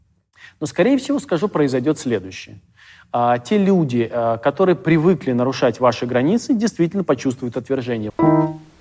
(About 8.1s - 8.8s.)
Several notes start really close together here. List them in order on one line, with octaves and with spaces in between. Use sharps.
E4 D#3 D#4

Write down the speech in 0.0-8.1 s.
Но, скорее всего, скажу, произойдет следующее– а, те люди, а, которые привыкли нарушать ваши границы, действительно почувствуют отвержение.